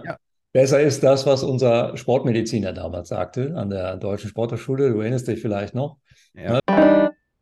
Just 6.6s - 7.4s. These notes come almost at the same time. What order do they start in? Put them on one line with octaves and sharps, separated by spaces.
G3 E3 D#4 D4